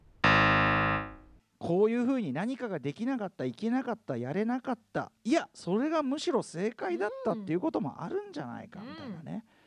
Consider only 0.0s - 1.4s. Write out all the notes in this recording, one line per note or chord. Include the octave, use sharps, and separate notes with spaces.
G#1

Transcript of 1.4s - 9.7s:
こういうふうに何かができなかったいけなかったやれなかったいやそれがむしろ正解だったっていうこともあるんじゃないかみたいなね、